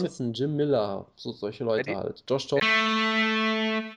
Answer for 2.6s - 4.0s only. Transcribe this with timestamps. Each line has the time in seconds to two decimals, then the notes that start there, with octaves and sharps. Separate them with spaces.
2.62 A3